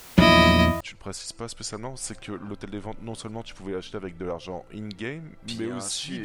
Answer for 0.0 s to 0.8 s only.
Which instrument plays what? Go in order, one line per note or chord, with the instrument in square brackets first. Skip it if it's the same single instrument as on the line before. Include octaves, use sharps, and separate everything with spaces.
[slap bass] A#1 F#3 [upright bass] E2 [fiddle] E4 D#5